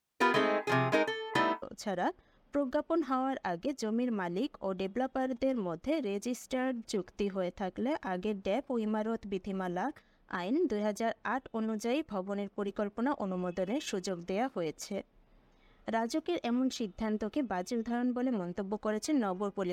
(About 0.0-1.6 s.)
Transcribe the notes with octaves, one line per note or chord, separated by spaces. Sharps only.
B3 F4 G4 A#4
G#3 A3 C4 D#4 G#4
C3 F3 G#4
G#3 D#4 A#4
A4
G3 A3 B3 D#4 E4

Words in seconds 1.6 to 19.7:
ছাড়া প্রজ্ঞাপন হওয়ার আগে জমির মালিক ও ডেভেলপারদের মধ্যে রেজিস্টার্ড চুক্তি হয়ে থাকলে আগে ড্যাপ ও ইমারত বিধিমালা আইন দু হাজার আট অনুযায়ী ভবনের পরিকল্পনা অনুমোদনের সুযোগ দেয়া হয়েছে। রাজকের এমন সিদ্ধান্তকে বাজে উদাহরণ বলে মন্তব্য করেছেন নগর